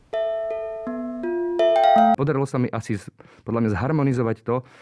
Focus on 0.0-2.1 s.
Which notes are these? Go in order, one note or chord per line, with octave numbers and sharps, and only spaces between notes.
A4 E5
A4
B3
F4
A4 E5
G5
F5
A3 F5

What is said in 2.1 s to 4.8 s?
podarilo sa mi asi podľa mňa zharmonizovať to,